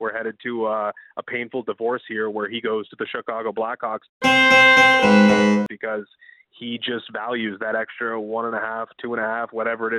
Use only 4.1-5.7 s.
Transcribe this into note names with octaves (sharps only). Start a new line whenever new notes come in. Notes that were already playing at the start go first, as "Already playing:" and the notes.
C4 C5
C4
C4
G#2 B4
G#2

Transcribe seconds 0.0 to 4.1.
We're headed to uh, a painful divorce here, where he goes to the Chicago Blackhawks